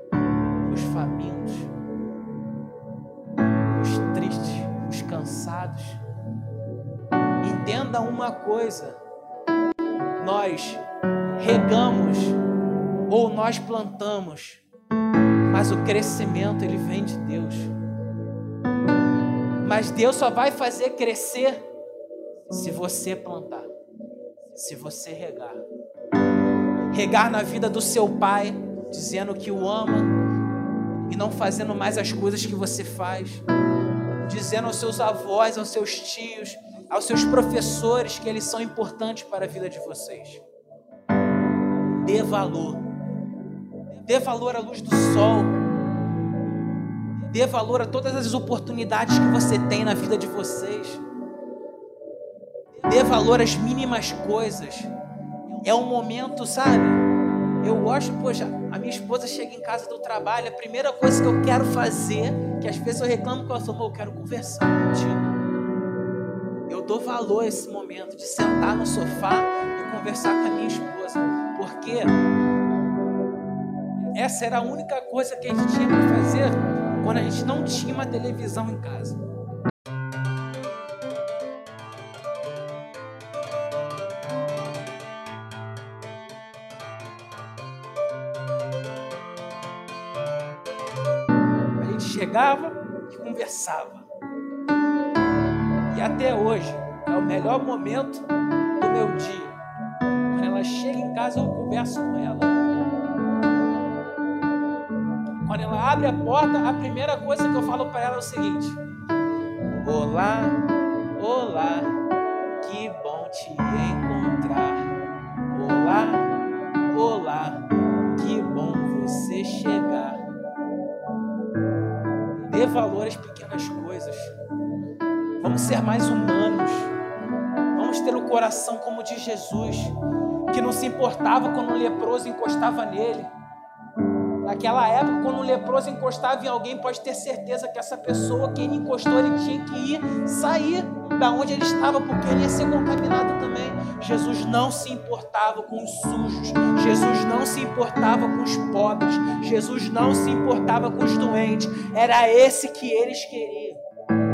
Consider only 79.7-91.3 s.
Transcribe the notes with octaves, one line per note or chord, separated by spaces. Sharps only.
C3
C3
G4
A3
C4
G3 D4
G3
C4
A3
G3
A3
A3 C4
A2
G4
A3
G4
A3 F5
D5
C5
D3 A4
G4
A3
A2 C4
A3
D4
F4
A2 D4
D3 D4
G4
G3
A3
D3
C4
A3 A4
G4
F4
A3 G4
G4
A3
A2
A2
A2
A3
A3
A3
A4
A2 G4
F4
A2
F4
A2
G4
C3 F4
A3
D5
C3
C3 F5
D5
C3 F5
C5
A3 A4
C5
F3 G4
A3
F4
F3
A3 F4
D3
A4
F3
A3 C5
G4
A4
C3
C5
D5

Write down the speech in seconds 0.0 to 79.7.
Os famintos, os tristes cansados. Entenda uma coisa: nós regamos ou nós plantamos, mas o crescimento ele vem de Deus. Mas Deus só vai fazer crescer se você plantar, se você regar. Regar na vida do seu pai, dizendo que o ama e não fazendo mais as coisas que você faz. Dizendo aos seus avós, aos seus tios, aos seus professores que eles são importantes para a vida de vocês. Dê valor. Dê valor à luz do sol. Dê valor a todas as oportunidades que você tem na vida de vocês. Dê valor às mínimas coisas. É um momento, sabe? Eu gosto, poxa, a minha esposa chega em casa do trabalho, a primeira coisa que eu quero fazer, que às vezes eu reclamo com ela, eu quero conversar contigo. Eu dou valor a esse momento de sentar no sofá e conversar com a minha esposa, porque essa era a única coisa que a gente tinha para fazer quando a gente não tinha uma televisão em casa.